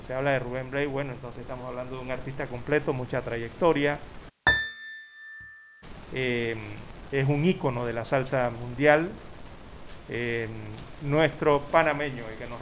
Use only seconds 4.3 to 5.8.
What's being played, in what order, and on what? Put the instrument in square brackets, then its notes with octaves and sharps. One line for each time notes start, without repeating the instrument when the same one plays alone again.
[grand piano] A6